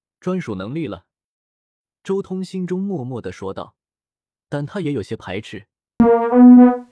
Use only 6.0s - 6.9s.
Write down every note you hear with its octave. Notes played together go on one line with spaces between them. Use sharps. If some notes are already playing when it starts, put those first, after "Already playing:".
Already playing: A#3
B3
B3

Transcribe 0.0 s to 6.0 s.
专属能力了。周通心中默默的说道，但他也有些排斥，